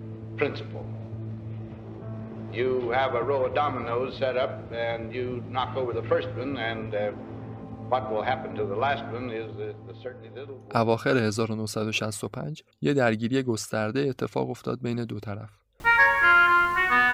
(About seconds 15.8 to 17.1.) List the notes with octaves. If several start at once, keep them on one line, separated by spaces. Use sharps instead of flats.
A#4
C#5
F4
F4
F#4
B3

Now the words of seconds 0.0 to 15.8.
principle. You have a row of dominoes set up and you knock over the first one and uh, اواخر 1965 یه درگیری گسترده اتفاق افتاد بین دو طرف.